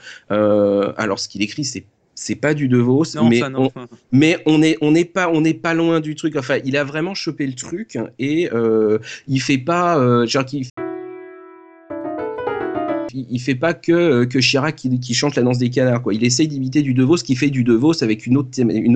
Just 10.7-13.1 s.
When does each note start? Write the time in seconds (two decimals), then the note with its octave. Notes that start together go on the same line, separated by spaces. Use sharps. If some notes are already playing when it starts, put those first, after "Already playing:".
10.77 E4 F#4
11.90 D4 E4
12.04 D#4 F4
12.18 A4 B4
12.38 B4
12.47 G#4 A#4
12.54 G4
12.60 E4 F#4
12.75 D#4 F4
12.88 D4 E4